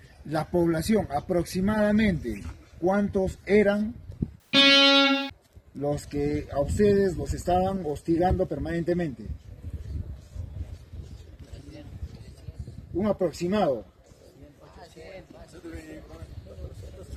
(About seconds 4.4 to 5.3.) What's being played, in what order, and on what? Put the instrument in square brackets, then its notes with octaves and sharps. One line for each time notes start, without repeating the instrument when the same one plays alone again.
[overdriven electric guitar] C#4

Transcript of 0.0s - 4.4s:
La población, aproximadamente, ¿cuántos eran